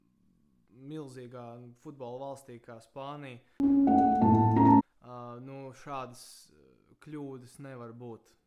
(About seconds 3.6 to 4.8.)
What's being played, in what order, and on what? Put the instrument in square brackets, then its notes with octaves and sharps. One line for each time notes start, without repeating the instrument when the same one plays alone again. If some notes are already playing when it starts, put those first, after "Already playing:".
Already playing: [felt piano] C#4
A3 F#5
A2 A5
C#4 A#5
A5